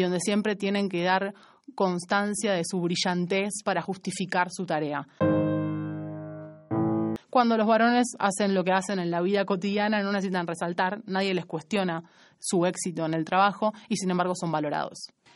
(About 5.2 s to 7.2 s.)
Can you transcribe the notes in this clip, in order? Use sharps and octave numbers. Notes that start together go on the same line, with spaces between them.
G#2 D#3 C5
A2 E3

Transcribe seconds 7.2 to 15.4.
Cuando los varones hacen lo que hacen en la vida cotidiana, no necesitan resaltar, nadie les cuestiona su éxito en el trabajo y sin embargo son valorados.